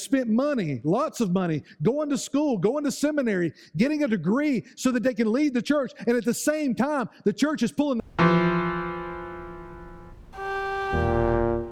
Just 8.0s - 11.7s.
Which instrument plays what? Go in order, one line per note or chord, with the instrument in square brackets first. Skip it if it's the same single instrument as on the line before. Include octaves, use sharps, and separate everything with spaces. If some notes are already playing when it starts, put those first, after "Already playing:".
[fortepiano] E3 F3
[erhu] G4
[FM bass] E1 [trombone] A#2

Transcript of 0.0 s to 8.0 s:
spent money, lots of money, going to school, going to seminary, getting a degree so that they can lead the church. And at the same time, the church is pulling